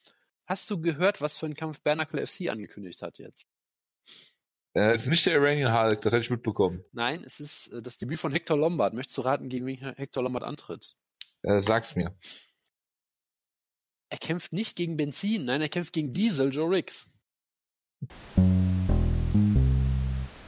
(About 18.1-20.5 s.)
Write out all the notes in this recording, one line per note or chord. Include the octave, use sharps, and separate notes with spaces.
F#2
E1
G#2
C2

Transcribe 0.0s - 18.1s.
Hast du gehört, was für einen Kampf Bernacle FC angekündigt hat jetzt? Äh, es ist nicht der Iranian Hulk, das hätte ich mitbekommen. Nein, es ist äh, das Debüt von Hector Lombard. Möchtest du raten, gegen wen Hector Lombard antritt? Äh, sag's mir. Er kämpft nicht gegen Benzin, nein, er kämpft gegen Diesel Joe Riggs.